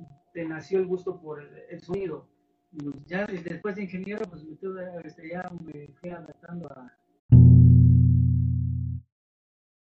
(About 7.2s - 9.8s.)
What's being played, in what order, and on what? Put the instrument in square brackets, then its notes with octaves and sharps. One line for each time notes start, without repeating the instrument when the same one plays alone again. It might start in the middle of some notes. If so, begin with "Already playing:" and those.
[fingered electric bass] F2 B2